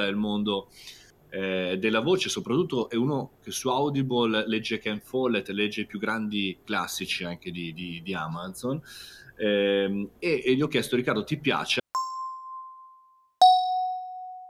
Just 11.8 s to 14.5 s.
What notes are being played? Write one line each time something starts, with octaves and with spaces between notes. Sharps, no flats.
C6
F#5